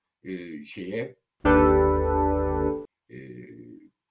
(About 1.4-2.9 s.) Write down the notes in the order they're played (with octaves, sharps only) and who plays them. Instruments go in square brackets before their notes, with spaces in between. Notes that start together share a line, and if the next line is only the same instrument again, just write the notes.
[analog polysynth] G1 D#2 D4 G4 A4 B4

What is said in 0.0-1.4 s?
e, şeye